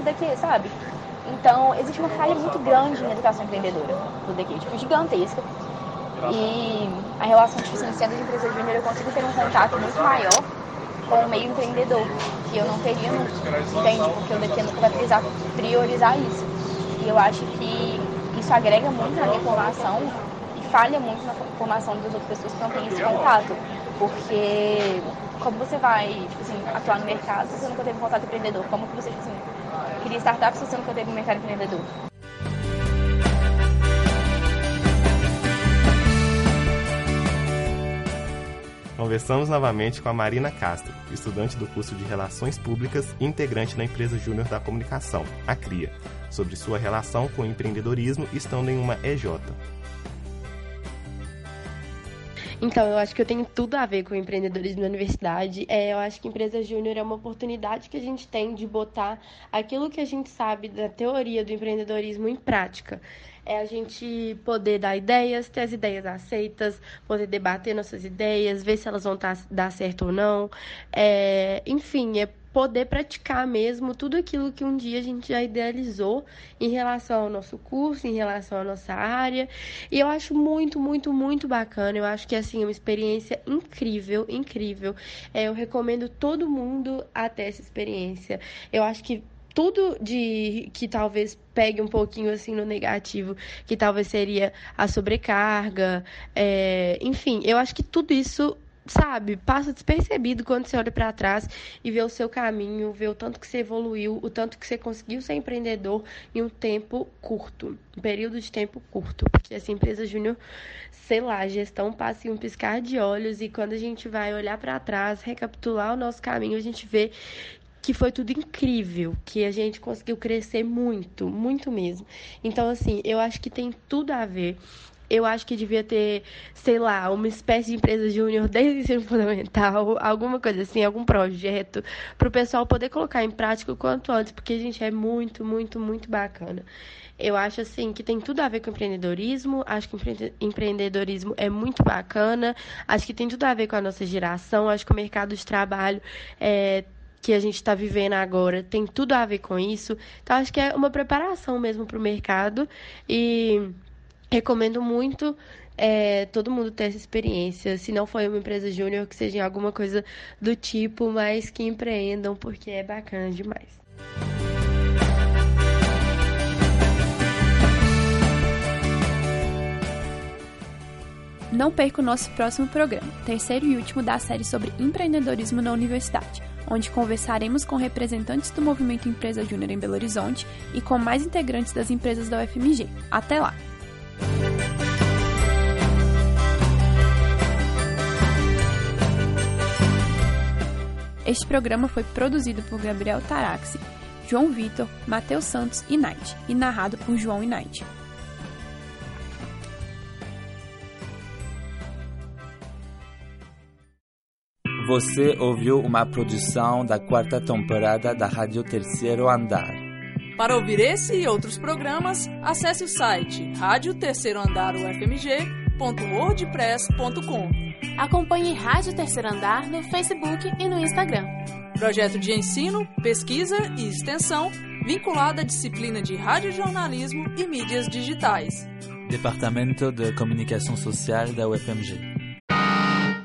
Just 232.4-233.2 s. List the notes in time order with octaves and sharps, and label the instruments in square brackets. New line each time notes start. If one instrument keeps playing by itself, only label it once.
[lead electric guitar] F2 D3 [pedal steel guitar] G3 D#5 F#5 [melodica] G#4 [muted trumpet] A#4